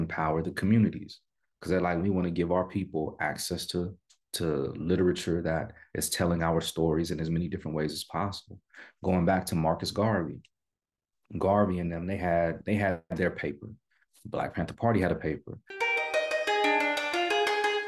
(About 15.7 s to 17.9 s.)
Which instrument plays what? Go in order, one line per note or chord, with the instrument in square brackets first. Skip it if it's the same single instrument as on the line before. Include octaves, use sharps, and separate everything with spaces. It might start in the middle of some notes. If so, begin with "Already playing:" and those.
Already playing: [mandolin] G4
A#4
D#5
D#5
D#5
G#4
D4
D4
D4
F4
G#4
G#4
G#4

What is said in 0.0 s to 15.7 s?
empower the communities. Because they're like, we want to give our people access to to literature that is telling our stories in as many different ways as possible. Going back to Marcus Garvey, Garvey and them, they had they had their paper. Black Panther Party had a paper.